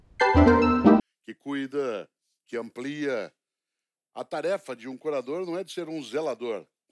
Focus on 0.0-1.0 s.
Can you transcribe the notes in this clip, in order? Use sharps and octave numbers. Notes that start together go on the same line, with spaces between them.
G4 B4 A5 G6 C7
E2 C4 D4 E5
B3 A#4 C5
E6
G3 A3 A#3 D#4 E4 G4